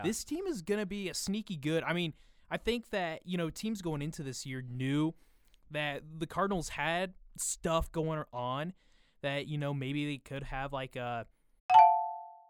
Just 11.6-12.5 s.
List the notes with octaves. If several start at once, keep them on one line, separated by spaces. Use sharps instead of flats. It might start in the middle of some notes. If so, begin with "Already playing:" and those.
F5 F#5 A5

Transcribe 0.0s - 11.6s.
this team is going to be a sneaky good. I mean, I think that you know teams going into this year knew that the Cardinals had stuff going on that you know maybe they could have like a